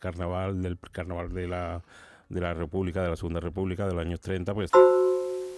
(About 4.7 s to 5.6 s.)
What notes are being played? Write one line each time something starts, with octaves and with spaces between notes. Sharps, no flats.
F#4 C5 A5 B5 C6 E6